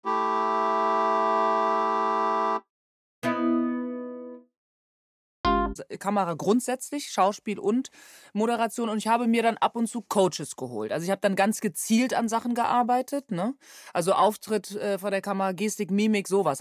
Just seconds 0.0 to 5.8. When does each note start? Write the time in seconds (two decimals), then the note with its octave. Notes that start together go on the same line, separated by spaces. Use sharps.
0.05 A3 E4 G4
3.23 B3 D#4 E4
5.45 G1 G#3 C#4 F4 G4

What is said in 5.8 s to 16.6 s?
Kamera grundsätzlich, Schauspiel und Moderation. Und ich habe mir dann ab und zu Coaches geholt. Also ich habe dann ganz gezielt an Sachen gearbeitet. Ne? Also Auftritt äh, vor der Kamera, Gestik, Mimik, sowas.